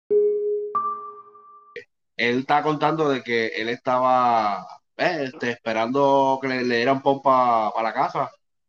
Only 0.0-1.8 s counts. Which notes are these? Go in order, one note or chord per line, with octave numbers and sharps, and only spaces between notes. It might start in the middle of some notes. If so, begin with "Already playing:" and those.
G#4
D6